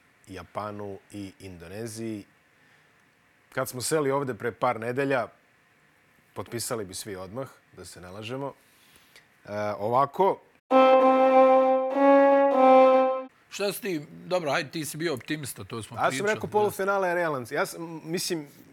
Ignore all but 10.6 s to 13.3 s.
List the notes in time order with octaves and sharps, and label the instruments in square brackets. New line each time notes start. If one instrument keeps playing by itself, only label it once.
[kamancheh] C4
C4
C#4
C4